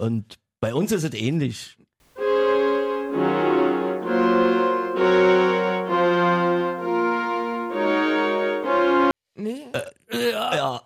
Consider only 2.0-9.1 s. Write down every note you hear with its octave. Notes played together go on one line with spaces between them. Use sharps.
C#4 G#4 C5
D#3 F#3 C#4 F4 G#4
F#3 A#3 F4 C5
F#3 C4 F#4 A#4 C#5
F3 C4 F4 C5
A#3 F4 A#4
G#3 D#4 F#4 A#4 C#5
C#4 F4 C5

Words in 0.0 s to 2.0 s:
Und bei uns ist es ähnlich.